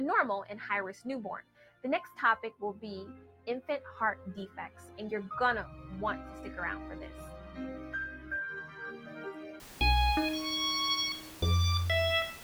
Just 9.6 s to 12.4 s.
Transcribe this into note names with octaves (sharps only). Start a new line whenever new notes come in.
B1 G#5
D#4
C#6
F2 D6
E5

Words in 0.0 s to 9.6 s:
normal and high risk newborn. The next topic will be infant heart defects, and you're gonna want to stick around for this.